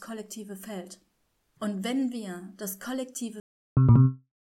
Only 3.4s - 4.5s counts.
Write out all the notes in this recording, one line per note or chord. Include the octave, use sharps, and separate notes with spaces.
C3
A#2
C3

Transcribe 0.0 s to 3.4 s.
kollektive Feld. Und wenn wir das kollektive